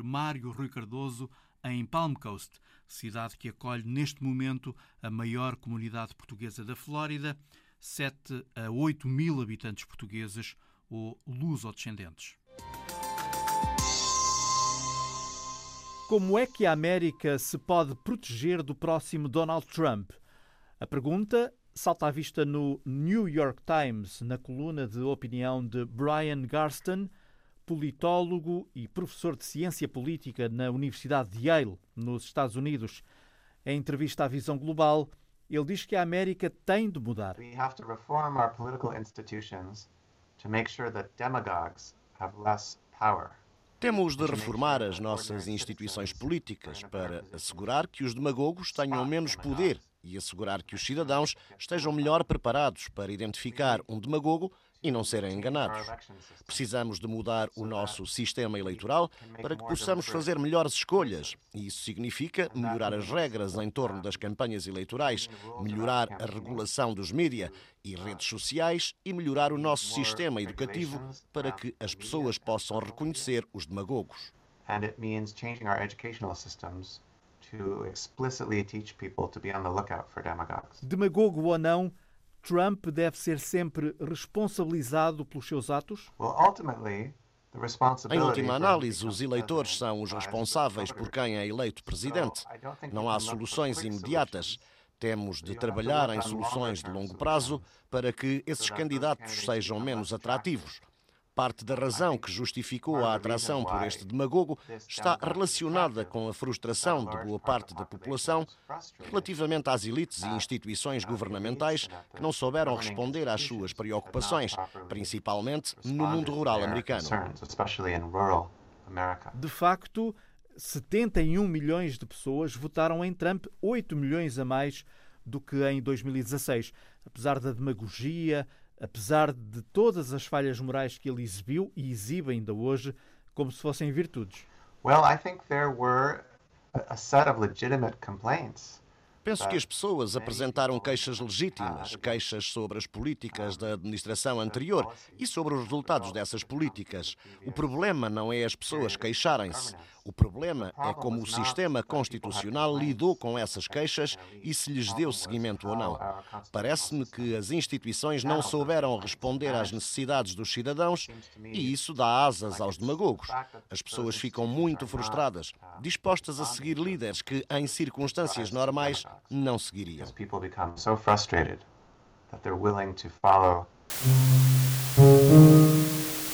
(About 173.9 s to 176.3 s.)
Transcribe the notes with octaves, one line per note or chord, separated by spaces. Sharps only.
C3
C#3
D#3